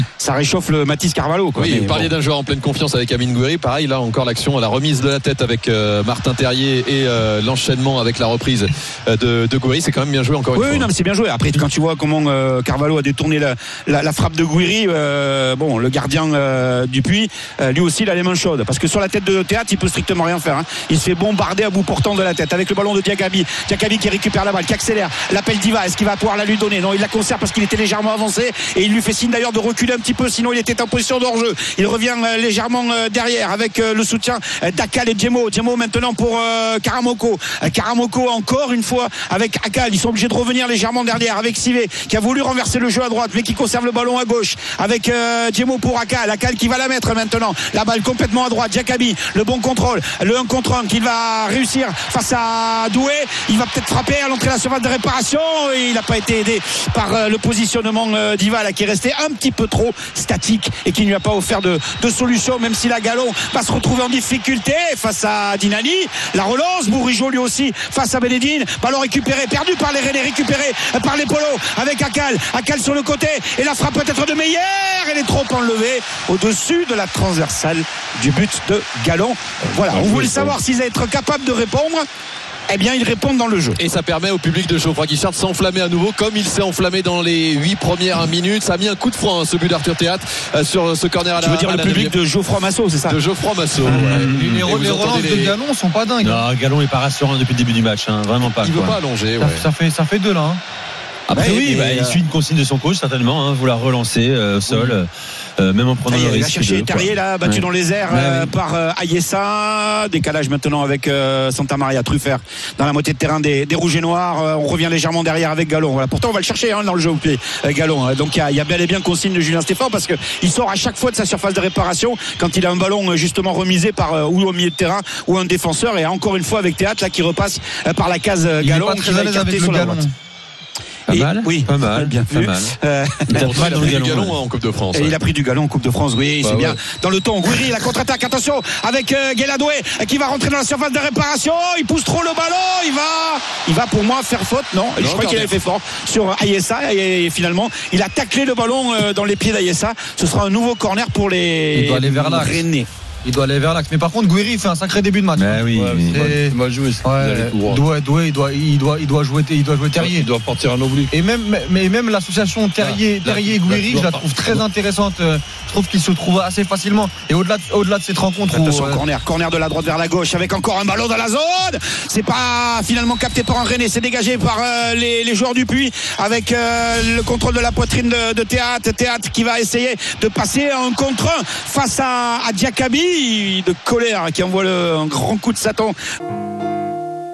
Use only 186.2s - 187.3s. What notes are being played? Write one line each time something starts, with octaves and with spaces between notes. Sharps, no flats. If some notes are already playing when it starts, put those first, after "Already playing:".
Already playing: D#3 F4
G#2
D#3 F4